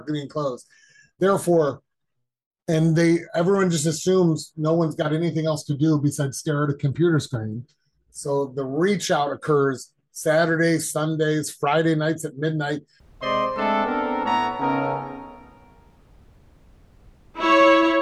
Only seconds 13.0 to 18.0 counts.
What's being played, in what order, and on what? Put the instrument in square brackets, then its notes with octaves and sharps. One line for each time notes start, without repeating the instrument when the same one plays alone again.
[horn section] C3 G#3 C5 D5 D#5 C6
G#3 A3 C4 D4 A4
B3 C4 D4 A4 A#4
A2 A3 B3 A4 C#5 A#5
C#3 B3 C#4 D#4 A4 A#4
[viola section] E4 C#5